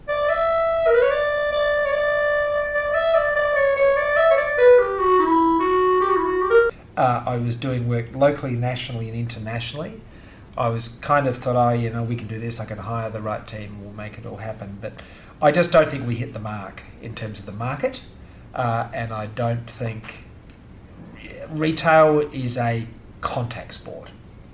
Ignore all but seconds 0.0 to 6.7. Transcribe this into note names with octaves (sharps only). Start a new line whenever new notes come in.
D5
E5
A#4
B4
C#5
D5
D5
C#5
D5
D5
E5
D5
D5
C#5
C#5
D5
E5
C#5
D5
B4
G4
F#4
E4
F#4
G4
F#4
E4
F#4
G4
A#4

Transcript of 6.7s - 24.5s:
Uh, I was doing work locally, nationally, and internationally. I was kind of thought, oh, you know, we can do this. I can hire the right team. We'll make it all happen. But I just don't think we hit the mark in terms of the market, uh, and I don't think retail is a contact sport.